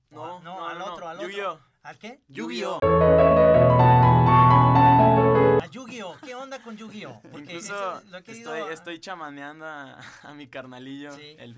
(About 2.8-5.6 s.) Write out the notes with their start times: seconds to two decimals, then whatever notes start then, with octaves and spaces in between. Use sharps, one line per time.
2.82 E2 A4 C#5
3.01 B4 D#5
3.07 C#4
3.18 C#5 E5
3.30 A3
3.36 B4 D#5
3.54 B2 C#5 E5
3.70 B5
3.78 B2 F#5 A5
4.03 E2 G#5 B5
4.26 B2 A5 C#6
4.50 C#4 G#5 B5
4.75 C#4 F#5 A5
4.98 A3 E5 G#5
5.17 A4 C#5
5.23 C#4
5.34 G#4 B4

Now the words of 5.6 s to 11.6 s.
A Yu-Gi-Oh. ¿Qué onda con Yu-Gi-Oh? Porque Incluso eso lo he querido- estoy, estoy chamaneando a, a mi carnalillo, Sí, el,